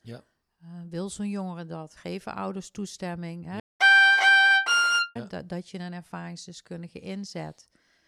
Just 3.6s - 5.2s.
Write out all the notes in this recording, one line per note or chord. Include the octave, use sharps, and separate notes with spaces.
G5
G5
F6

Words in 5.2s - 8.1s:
Ja. Dat, dat je een ervaringsdeskundige inzet?